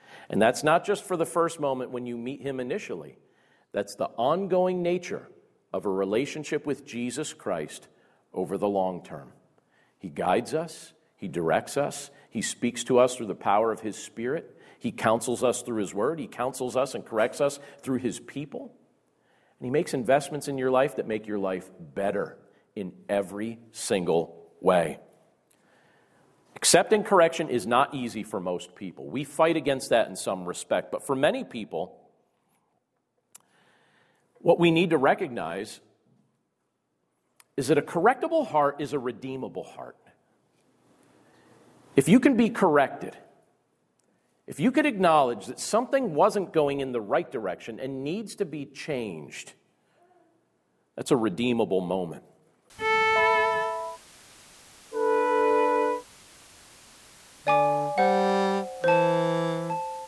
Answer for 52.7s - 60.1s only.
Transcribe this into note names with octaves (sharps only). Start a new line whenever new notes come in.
A4
E5 B5
D4 A4 B4
D3 D5 G#5 D6
G3 C5 F#5
E3 C5 A5
A5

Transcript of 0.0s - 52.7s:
And that's not just for the first moment when you meet him initially, that's the ongoing nature of a relationship with Jesus Christ over the long term. He guides us, he directs us, he speaks to us through the power of His Spirit. He counsels us through His Word. He counsels us and corrects us through His people. And He makes investments in your life that make your life better in every single way. Accepting correction is not easy for most people. We fight against that in some respect. But for many people, what we need to recognize is that a correctable heart is a redeemable heart. If you can be corrected, if you could acknowledge that something wasn't going in the right direction and needs to be changed, that's a redeemable moment.